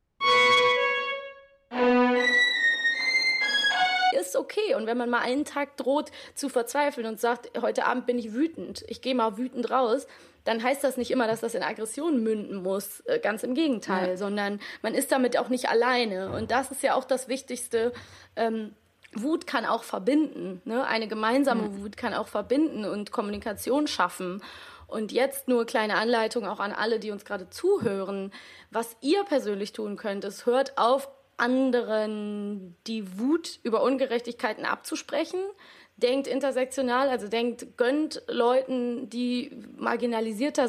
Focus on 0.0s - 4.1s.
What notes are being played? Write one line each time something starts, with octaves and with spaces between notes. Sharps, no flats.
B4 C#6
C#5
B3
B6
A#6
C7
G#6
F#5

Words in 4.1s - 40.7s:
ist okay. Und wenn man mal einen Tag droht zu verzweifeln und sagt, heute Abend bin ich wütend, ich gehe mal wütend raus, dann heißt das nicht immer, dass das in Aggression münden muss. Äh, ganz im Gegenteil, ja. sondern man ist damit auch nicht alleine. Und das ist ja auch das Wichtigste. Ähm, Wut kann auch verbinden. Ne? Eine gemeinsame mhm. Wut kann auch verbinden und Kommunikation schaffen. Und jetzt nur kleine Anleitung auch an alle, die uns gerade zuhören. Was ihr persönlich tun könnt, ist, hört auf, anderen die Wut über Ungerechtigkeiten abzusprechen denkt intersektional, also denkt, gönnt Leuten, die marginalisierter